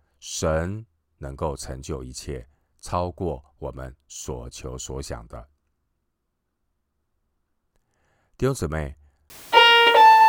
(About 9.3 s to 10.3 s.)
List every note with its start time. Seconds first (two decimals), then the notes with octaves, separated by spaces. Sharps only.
9.53 A#4
9.96 A5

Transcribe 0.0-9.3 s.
神。能够成就一切，超过我们所求所想的。弟兄姊妹，